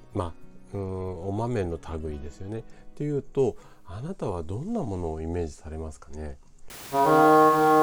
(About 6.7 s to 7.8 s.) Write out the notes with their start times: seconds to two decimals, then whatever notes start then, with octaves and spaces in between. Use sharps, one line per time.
6.92 C#3
7.05 D#3
7.52 D#3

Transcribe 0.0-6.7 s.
まあうんお豆の類ですよね。っていうとあなたはどんなものをイメージされますかね？